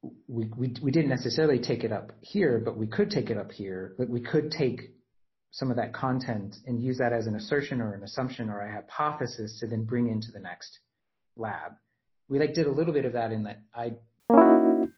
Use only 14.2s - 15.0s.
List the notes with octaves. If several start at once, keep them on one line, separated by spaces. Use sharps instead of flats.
A#3 C#4 D#4 E4 F#4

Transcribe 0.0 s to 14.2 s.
we, we, we didn't necessarily take it up here, but we could take it up here. But we could take some of that content and use that as an assertion or an assumption or a hypothesis to then bring into the next lab. We like did a little bit of that in that I